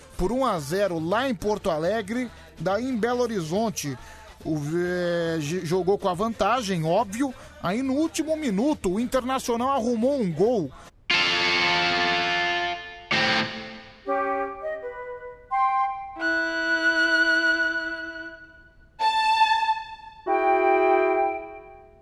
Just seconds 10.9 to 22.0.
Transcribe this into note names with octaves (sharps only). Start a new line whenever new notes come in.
F4 A4
A2 C4
C#4 G4
D#5
B4
G5 C6
E4 F#6
A5
E4 F#4 G#4 G5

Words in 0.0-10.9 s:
por 1 a 0 lá em Porto Alegre, daí em Belo Horizonte. O, j- jogou com a vantagem, óbvio. Aí no último minuto, o Internacional arrumou um gol